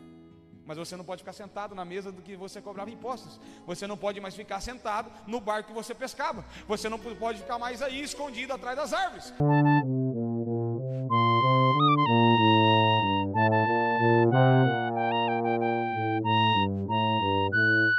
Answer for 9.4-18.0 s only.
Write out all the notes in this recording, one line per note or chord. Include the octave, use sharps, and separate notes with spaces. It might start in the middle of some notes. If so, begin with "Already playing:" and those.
Already playing: D3
A5
A5
C3
A#2
A#2
C3
A#2 C6
C3
D3
D#6
D6
C6
A#2 A#5
A2
G2
A2 A5
A5
A#2
A#2
C3 F#5
A#2
G5
A#5
G5
G5
G5
A2
A2 A#5
G2
A2 A#5
G2
A2 F#6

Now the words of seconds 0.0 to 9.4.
Mas você não pode ficar sentado na mesa do que você cobrava impostos. Você não pode mais ficar sentado no barco que você pescava. Você não pode ficar mais aí escondido atrás das árvores.